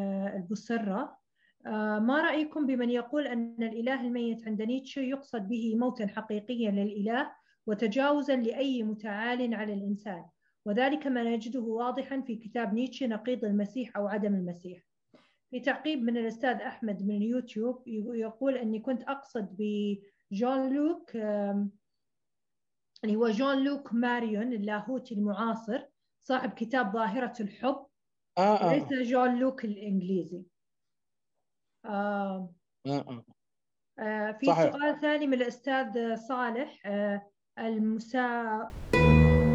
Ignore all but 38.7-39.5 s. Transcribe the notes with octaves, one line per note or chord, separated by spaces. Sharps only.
D#2 B4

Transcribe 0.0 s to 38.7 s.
البصرة. ما رأيكم بمن يقول أن الإله الميت عند نيتشه يقصد به موتا حقيقيا للإله وتجاوزا لأي متعال على الإنسان؟ وذلك ما نجده واضحا في كتاب نيتشه نقيض المسيح أو عدم المسيح. في تعقيب من الأستاذ أحمد من اليوتيوب يقول أني كنت أقصد بجون لوك اللي هو جون لوك ماريون اللاهوتي المعاصر صاحب كتاب ظاهرة الحب آه آه. ليس جون لوك الإنجليزي. آه. آه آه في صحيح. سؤال ثاني من الأستاذ صالح آه المسا